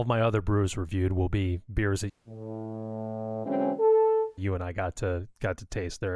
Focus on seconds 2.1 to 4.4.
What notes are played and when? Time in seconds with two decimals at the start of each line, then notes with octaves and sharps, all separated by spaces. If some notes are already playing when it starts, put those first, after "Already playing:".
2.28 A2
3.45 D3 E3 F#3 G#3 C4 C#4
3.79 A4